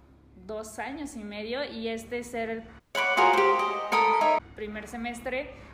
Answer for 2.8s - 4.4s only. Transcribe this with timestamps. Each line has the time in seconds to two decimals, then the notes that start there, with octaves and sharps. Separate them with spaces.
2.95 C#5 F#5 B5 D6
3.17 F4 F#4 G#4 A#4
3.33 G4 C5
3.59 D#5
3.92 A4 A#4 B5 D#6
4.21 D#4 C#5 E5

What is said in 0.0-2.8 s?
dos años y medio, y este ser el